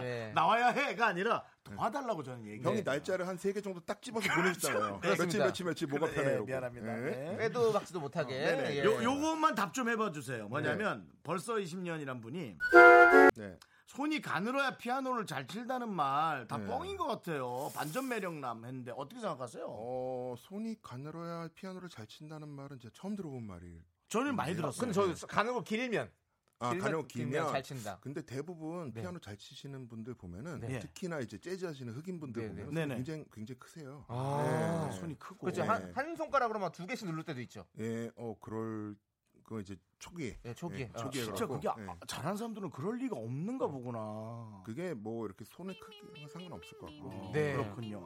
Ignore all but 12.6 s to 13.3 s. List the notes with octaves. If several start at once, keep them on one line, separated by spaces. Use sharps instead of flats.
F#6
F4 G#4 B4 G6
C#4 F#4 A4 G#6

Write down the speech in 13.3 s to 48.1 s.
네. 손이 가늘어야 피아노를 잘 칠다는 말다 네. 뻥인 것 같아요. 반전 매력남 했는데 어떻게 생각하세요? 어, 손이 가늘어야 피아노를 잘 친다는 말은 제가 처음 들어본 말이에요. 저는 많이 들었어요. 근데 저거 길면 아, 가령 길면 길면 잘 친다. 근데 대부분 네. 피아노 잘 치시는 분들 보면은 네. 특히나 이제 재즈 하시는 흑인 분들 네, 보면 네. 네네. 굉장히 굉장히 크세요. 아. 손이 크고. 그렇죠. 네. 한, 한 손가락으로 막두 개씩 누를 때도 있죠. 예, 어 그럴 그거 이제 초기에. 네, 초기에. 네, 초기에 아, 진짜 그게 예. 네. 잘하는 사람들은 그럴 리가 없는가 어. 보구나. 그게 뭐 이렇게 손의 크기랑 상관없을 것 같고. 음, 네. 그렇군요.